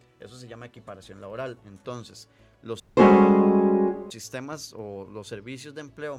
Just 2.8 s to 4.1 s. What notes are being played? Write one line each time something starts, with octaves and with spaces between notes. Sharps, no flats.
G3 G#3 C#4 F#4 A4 C5